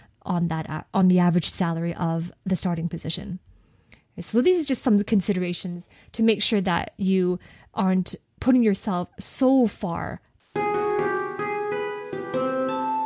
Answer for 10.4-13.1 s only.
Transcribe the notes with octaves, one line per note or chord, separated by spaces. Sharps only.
G#4
F#4
G4
G#4
B4
G4
C4
A5